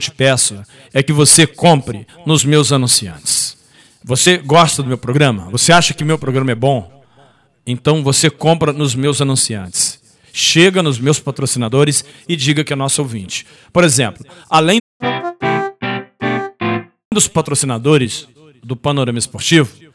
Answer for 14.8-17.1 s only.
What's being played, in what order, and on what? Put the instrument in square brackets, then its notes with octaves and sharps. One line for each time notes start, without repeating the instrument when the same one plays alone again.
[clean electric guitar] C3 G3 C4 E4 [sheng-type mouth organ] B3
[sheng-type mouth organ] F4
[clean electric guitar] C3 E3 A3 E4 [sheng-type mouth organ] G4
[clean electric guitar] B2 G3 C4
[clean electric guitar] B2 A3 D4 [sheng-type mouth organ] G4
[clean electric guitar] A2 F3 B3 F4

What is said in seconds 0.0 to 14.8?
te peço é que você compre nos meus anunciantes. Você gosta do meu programa? Você acha que meu programa é bom? Então você compra nos meus anunciantes. Chega nos meus patrocinadores e diga que é nosso ouvinte. Por exemplo, além